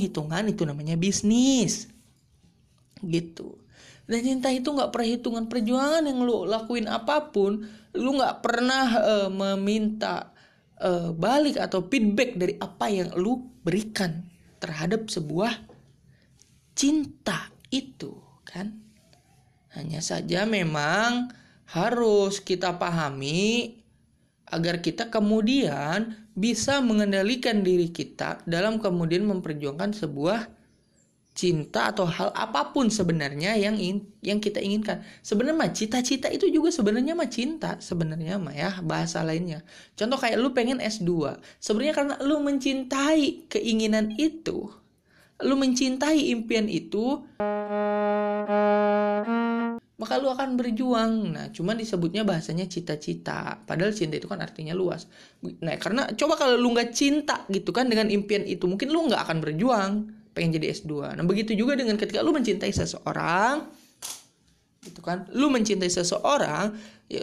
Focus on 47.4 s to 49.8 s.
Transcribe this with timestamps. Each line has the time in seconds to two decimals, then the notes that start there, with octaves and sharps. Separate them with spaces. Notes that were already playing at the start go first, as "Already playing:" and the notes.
Already playing: G#3
47.70 G#3
48.48 G#3
49.26 A#3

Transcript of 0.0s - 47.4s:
hitungan itu namanya bisnis. Gitu. Dan cinta itu nggak perhitungan perjuangan yang lu lakuin apa pun lu nggak pernah uh, meminta uh, balik atau feedback dari apa yang lu berikan terhadap sebuah cinta itu kan hanya saja memang harus kita pahami agar kita kemudian bisa mengendalikan diri kita dalam kemudian memperjuangkan sebuah cinta atau hal apa pun sebenarnya yang in, yang kita inginkan. Sebenarnya mah cita-cita itu juga sebenarnya mah cinta sebenarnya mah ya bahasa lainnya. Contoh kayak lu pengen S2. Sebenarnya karena lu mencintai keinginan itu, lu mencintai impian itu,